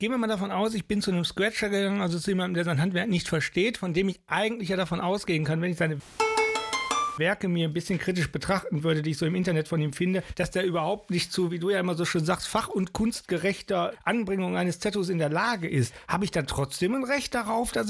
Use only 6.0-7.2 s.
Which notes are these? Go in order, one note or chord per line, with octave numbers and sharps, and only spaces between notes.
A4
A4
E5
C6
D6